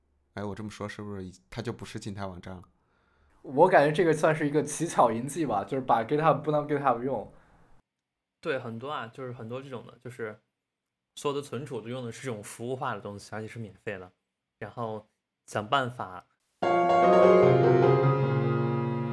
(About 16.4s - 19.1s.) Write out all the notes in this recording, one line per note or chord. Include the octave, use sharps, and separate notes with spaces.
F3 C#5 F5
F3
C#5 F5
F#3 C5 D#5
A#4 C#5
F#3 G#4 C5
C3 F4 G#4
C3 F#4 A#4
C#3 G#4 C5
C#3
A#2
A#2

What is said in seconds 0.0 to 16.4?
哎，我这么说是不是它就不是静态网站了？我感觉这个算是一个奇巧淫技吧，就是把 GitHub 不当 GitHub 用。对，很多啊，就是很多这种的，就是所有的存储都用的是这种服务化的东西，而且是免费的，然后想办法